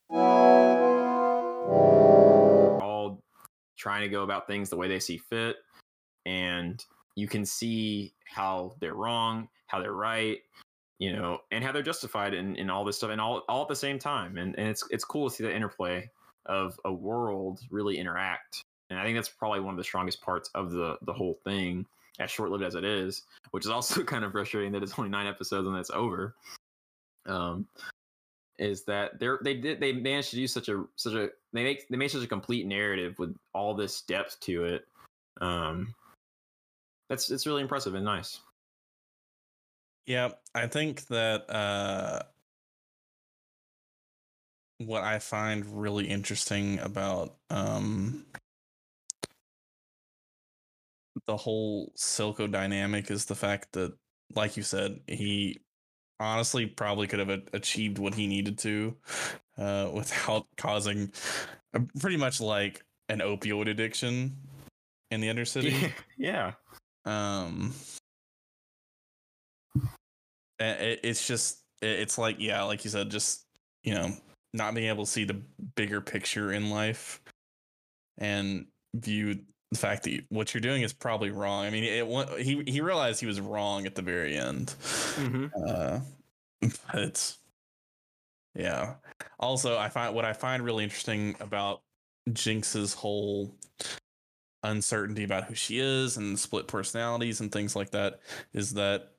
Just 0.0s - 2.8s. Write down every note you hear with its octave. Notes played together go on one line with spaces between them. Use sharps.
F#3 B3 E4 G#5
B3 F4
G#2 C#3 E3 G3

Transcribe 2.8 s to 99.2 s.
all trying to go about things the way they see fit. And you can see how they're wrong how they're right you know and how they're justified in, in all this stuff and all, all at the same time. And, and it's it's cool to see that interplay of a world really interact. And i think that's probably one of the strongest parts of the the whole thing as short-lived as it is which is also kind of frustrating that it's only nine episodes and it's over. Um is that they're they did they managed to do such a such a they make they made such a complete narrative with all this depth to it. Um that's it's really impressive and nice. Yeah, I think that uh, what I find really interesting about um, the whole Silco dynamic is the fact that, like you said, he honestly probably could have achieved what he needed to uh, without causing a, pretty much like an opioid addiction in the Undercity. yeah um it, it's just it- it's like yeah, like you said, just you know, not being able to see the bigger picture in life and view the fact that you- what you're doing is probably wrong. I mean, it he he realized he was wrong at the very end. Mhm. Uh, but yeah. Also, I find what I find really interesting about Jinx's whole uncertainty about who she is and split personalities and things like that is that